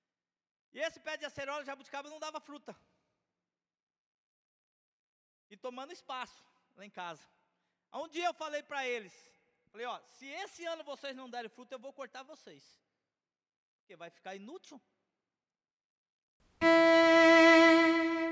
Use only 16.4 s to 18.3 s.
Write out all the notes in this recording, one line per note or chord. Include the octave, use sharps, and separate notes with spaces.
E4